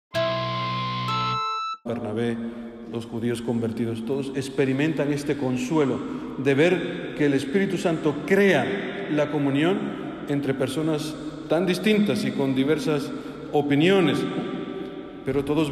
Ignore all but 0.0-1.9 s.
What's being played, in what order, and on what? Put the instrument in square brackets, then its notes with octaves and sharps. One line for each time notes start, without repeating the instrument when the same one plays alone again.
[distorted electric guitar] B1 [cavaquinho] E4 [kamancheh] C6
[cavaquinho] A4 [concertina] E6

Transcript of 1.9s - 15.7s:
Bernabé, los judíos convertidos, todos experimentan este consuelo de ver que el Espíritu Santo crea la comunión entre personas tan distintas y con diversas opiniones, pero todos